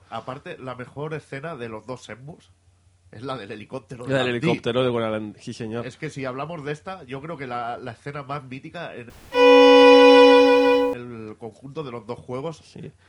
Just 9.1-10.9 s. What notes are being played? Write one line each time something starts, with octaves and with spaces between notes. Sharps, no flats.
C#4 B4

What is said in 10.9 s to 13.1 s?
el conjunto de los dos juegos Sí.